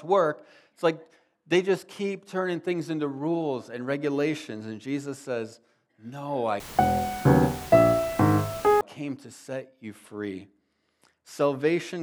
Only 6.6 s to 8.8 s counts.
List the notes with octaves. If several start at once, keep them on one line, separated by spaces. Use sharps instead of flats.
E1 F#5
D#2 C#3 F#3 B3
A#1 E5
G#2 D#3
G#4